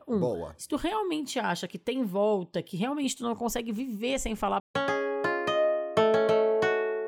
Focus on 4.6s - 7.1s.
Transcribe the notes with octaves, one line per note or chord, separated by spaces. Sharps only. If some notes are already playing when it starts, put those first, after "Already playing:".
C#4
G#4
F4
D#5
A3
C#4
A3
F#4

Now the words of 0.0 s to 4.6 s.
Um, Boa. se tu realmente acha que tem volta, que realmente tu não consegue viver sem falar